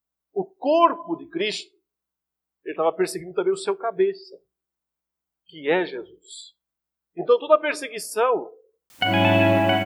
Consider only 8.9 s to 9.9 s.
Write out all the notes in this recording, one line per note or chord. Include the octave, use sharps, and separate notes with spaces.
G#2 F#3 C#4 E4 F#5
G#5
A5
G#5
F#5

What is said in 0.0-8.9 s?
o corpo de Cristo, ele estava perseguindo também o seu cabeça, que é Jesus. Então toda perseguição